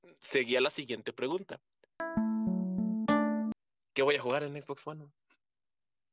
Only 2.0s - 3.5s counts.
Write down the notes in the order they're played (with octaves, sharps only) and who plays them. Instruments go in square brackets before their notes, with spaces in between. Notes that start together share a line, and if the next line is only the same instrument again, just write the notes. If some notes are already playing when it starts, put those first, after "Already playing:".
Already playing: [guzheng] E4
[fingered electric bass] A3
F#3
A3
[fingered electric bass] A3 [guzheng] D4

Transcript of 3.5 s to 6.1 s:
¿Qué voy a jugar en Xbox One?